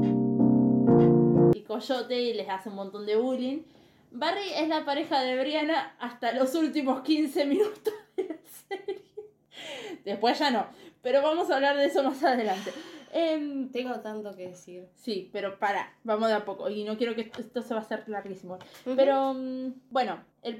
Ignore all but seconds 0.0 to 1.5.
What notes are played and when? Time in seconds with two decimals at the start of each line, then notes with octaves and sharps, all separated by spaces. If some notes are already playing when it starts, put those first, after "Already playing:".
Already playing: C3 G3 A#3 D4
0.39 C3 G3 A#3 D4
0.87 D3 F3 A#3 F4 A#4
1.35 D3 F3 A#3 F4 A#4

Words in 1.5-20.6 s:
y Coyote y les hace un montón de bullying. Barry es la pareja de Brianna hasta los últimos 15 minutos de la serie. Después ya no, pero vamos a hablar de eso más adelante. Em, Tengo tanto que decir. Sí, pero para, vamos de a poco. Y no quiero que esto, esto se va a hacer larguísimo. Pero mm, bueno, el